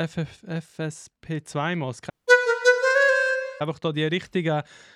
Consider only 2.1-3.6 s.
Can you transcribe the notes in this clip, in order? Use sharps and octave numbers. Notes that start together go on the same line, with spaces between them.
B4
A#4
B4
C5
C#5
C5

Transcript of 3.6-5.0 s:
Einfach da die richtige